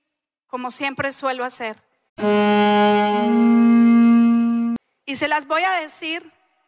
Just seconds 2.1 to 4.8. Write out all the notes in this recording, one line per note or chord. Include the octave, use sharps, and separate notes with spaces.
G#3
A#3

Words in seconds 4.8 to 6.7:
Y se las voy a decir